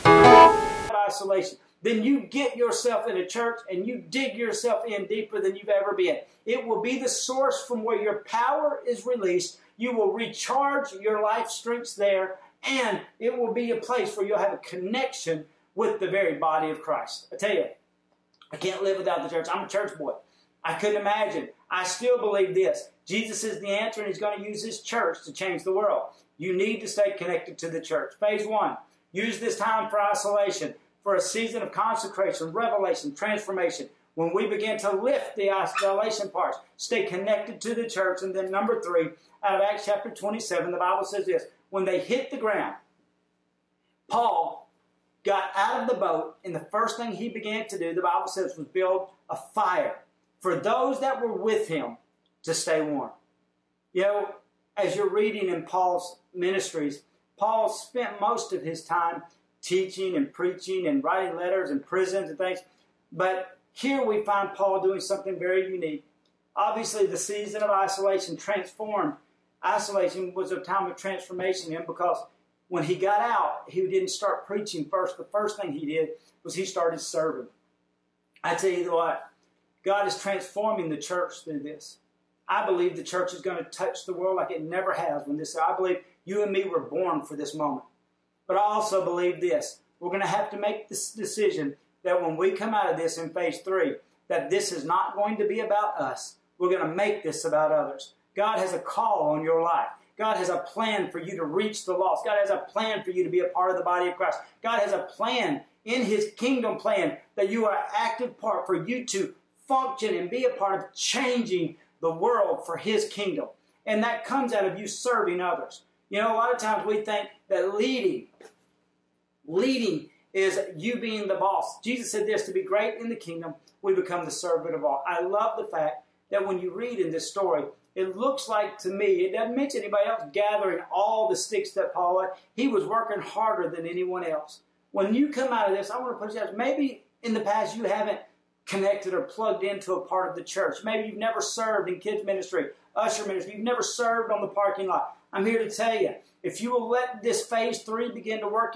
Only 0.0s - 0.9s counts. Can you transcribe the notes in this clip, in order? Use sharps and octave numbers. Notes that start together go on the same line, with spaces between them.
E3 G#4
G#4
B3 E4
A4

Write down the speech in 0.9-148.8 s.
of isolation. Then you get yourself in a church and you dig yourself in deeper than you've ever been. It will be the source from where your power is released. You will recharge your life strengths there, and it will be a place where you'll have a connection with the very body of Christ. I tell you, I can't live without the church. I'm a church boy. I couldn't imagine. I still believe this. Jesus is the answer, and He's going to use His church to change the world. You need to stay connected to the church. Phase one use this time for isolation, for a season of consecration, revelation, transformation. When we begin to lift the isolation parts, stay connected to the church. And then, number three, out of Acts chapter 27, the Bible says this when they hit the ground, Paul got out of the boat, and the first thing he began to do, the Bible says, was build a fire for those that were with him to stay warm. You know, as you're reading in Paul's ministries, Paul spent most of his time teaching and preaching and writing letters in prisons and things. But here we find Paul doing something very unique. Obviously, the season of isolation transformed. Isolation was a time of transformation in him because when he got out, he didn't start preaching first. The first thing he did was he started serving. I tell you what, God is transforming the church through this. I believe the church is going to touch the world like it never has when this. I believe you and me were born for this moment. But I also believe this. We're going to have to make this decision that when we come out of this in phase three, that this is not going to be about us. We're going to make this about others. God has a call on your life. God has a plan for you to reach the lost. God has a plan for you to be a part of the body of Christ. God has a plan in His kingdom plan that you are an active part for you to function and be a part of changing the world for His kingdom. And that comes out of you serving others. You know, a lot of times we think that leading, leading is you being the boss. Jesus said this to be great in the kingdom, we become the servant of all. I love the fact that when you read in this story, it looks like to me, it doesn't mention anybody else gathering all the sticks that Paul had. He was working harder than anyone else. When you come out of this, I want to put you out, maybe in the past you haven't connected or plugged into a part of the church. Maybe you've never served in kids ministry, usher ministry. You've never served on the parking lot. I'm here to tell you, if you will let this phase three begin to work